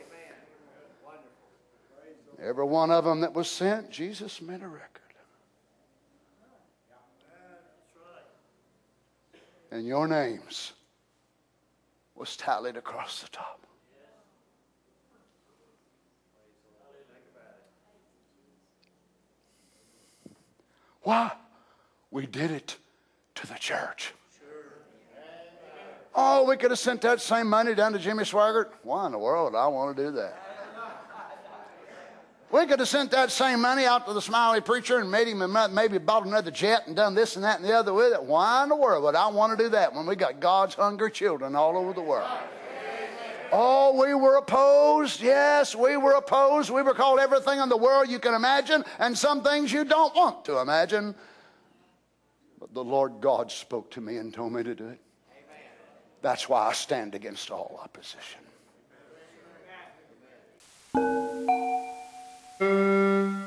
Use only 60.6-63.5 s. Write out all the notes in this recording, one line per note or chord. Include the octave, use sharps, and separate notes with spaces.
C4 A#4
F#5
G3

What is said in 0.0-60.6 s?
Every one of them that was sent, Jesus made a record. And your names was tallied across the top. Why? We did it to the church. Oh, we could have sent that same money down to Jimmy Swaggart. Why in the world I want to do that? We could have sent that same money out to the smiley preacher and made him maybe bought another jet and done this and that and the other with it. Why in the world would I want to do that when we got God's hungry children all over the world? Oh, we were opposed. Yes, we were opposed. We were called everything in the world you can imagine and some things you don't want to imagine. But the Lord God spoke to me and told me to do it. That's why I stand against all opposition.